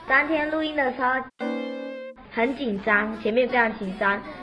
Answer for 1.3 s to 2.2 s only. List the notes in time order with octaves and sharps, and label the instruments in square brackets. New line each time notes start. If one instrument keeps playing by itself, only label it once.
[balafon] A#3 D#4 [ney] C#4 [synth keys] B4 D5 [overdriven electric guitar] C5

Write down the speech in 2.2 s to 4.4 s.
很紧张，前面非常紧张。